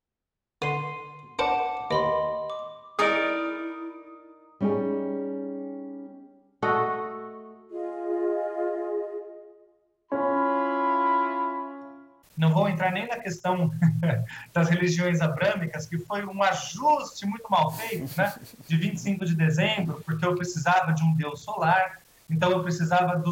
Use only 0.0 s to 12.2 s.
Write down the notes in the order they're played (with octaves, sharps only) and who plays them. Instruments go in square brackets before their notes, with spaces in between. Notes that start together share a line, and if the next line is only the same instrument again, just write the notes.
[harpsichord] D3 [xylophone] C6 C7 D#7
[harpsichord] D4 A#4 C5 [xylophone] F#5 A5 D6
[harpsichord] D#2 [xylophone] D#5 B5 C6
[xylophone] D6
[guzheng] D#4 A#4 D5 [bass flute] E4 [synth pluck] G#4 D#5 [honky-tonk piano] D#6 D7
[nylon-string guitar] G3 C#4 D#4 G4 G#4
[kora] A3 F#4 A4 D#5
[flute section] F4 G#4 D#5
[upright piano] C#4 [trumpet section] E4 F4 B5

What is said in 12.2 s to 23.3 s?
Não vou entrar nem na questão das religiões abrâmicas, que foi um ajuste muito mal feito, né? De 25 de dezembro, porque eu precisava de um deus solar, então eu precisava do